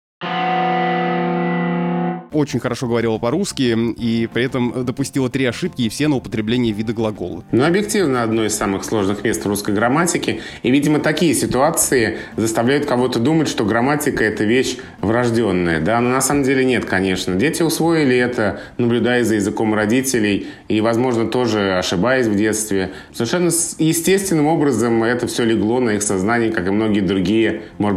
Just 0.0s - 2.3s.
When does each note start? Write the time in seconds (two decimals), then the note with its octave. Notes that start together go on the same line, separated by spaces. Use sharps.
0.23 F3 B3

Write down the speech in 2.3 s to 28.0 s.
очень хорошо говорила по-русски, и при этом допустила три ошибки, и все на употребление вида глагола. Ну, объективно, одно из самых сложных мест русской грамматике, и, видимо, такие ситуации заставляют кого-то думать, что грамматика— это вещь врожденная, да, но на самом деле нет, конечно. Дети усвоили это, наблюдая за языком родителей, и, возможно, тоже ошибаясь в детстве. Совершенно естественным образом это все легло на их сознание, как и многие другие, может